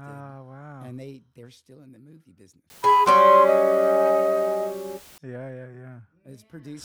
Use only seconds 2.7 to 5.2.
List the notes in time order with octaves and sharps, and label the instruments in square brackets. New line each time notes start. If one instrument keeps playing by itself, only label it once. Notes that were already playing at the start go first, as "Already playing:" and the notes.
[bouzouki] G#4 [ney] B5
[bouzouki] F#3 G3 C#4 [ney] C6
[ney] D#5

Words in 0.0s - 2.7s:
Oh, wow. And they they're still in the movie business.